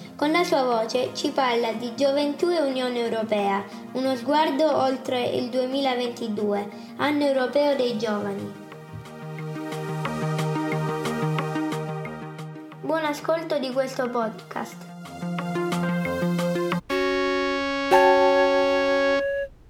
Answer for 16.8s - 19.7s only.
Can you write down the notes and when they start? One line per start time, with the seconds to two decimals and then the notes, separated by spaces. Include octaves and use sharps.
16.90 C#4 F#4
17.91 F#4 C#5 G5 A5